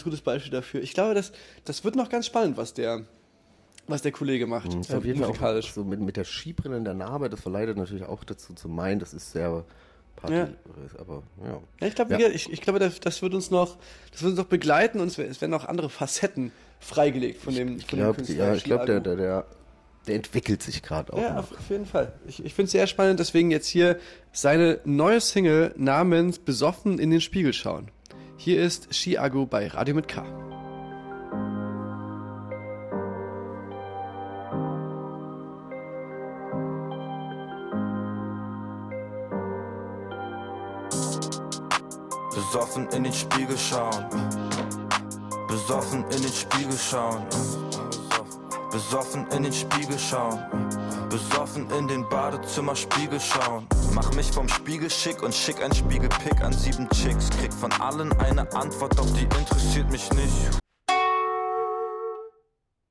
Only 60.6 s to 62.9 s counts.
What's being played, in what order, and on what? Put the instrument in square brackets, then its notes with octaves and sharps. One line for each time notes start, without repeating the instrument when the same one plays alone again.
[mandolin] F#4 [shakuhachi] A4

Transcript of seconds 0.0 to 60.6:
gutes Beispiel dafür. Ich glaube, das, das wird noch ganz spannend, was der, was der Kollege macht. Ist äh, auf jeden Fall so mit, mit der Skibrille in der Narbe, das verleitet natürlich auch dazu zu meinen, das ist sehr Party, Ja. aber ja. Ja, ich glaube, Ja. ich, ich glaube, das, das wird uns noch, das wird uns noch begleiten und es, werden noch andere Facetten freigelegt von dem, Ich von dem glaube, Künstler ja, ich glaube, der, der, der, der entwickelt sich gerade auch. Ja, noch. auf, jeden Fall. Ich, ich finde es sehr spannend, deswegen jetzt hier seine neue Single namens Besoffen in den Spiegel schauen. Hier ist Chiago bei Radio mit K. Besoffen in den Spiegel schauen. Besoffen in den Spiegel schauen. Besoffen in den Spiegel schauen. Besoffen in den Badezimmerspiegel schauen. Mach mich vom Spiegel schick und schick ein Spiegelpick an sieben Chicks. Krieg von allen eine Antwort, doch die interessiert mich nicht.